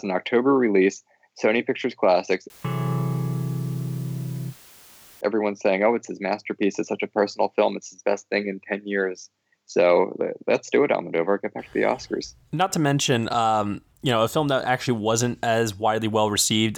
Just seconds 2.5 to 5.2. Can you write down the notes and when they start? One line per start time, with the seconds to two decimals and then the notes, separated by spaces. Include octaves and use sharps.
2.64 C3 E3 F#3 G#4 A4